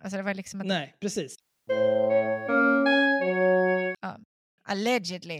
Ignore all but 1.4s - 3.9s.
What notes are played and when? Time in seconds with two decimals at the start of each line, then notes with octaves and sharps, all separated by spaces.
1.69 A2 C5
2.09 C#5
2.48 A#3 C#4
2.86 G#5
3.21 F#3 C#5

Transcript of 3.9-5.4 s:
Ja. Allegedly.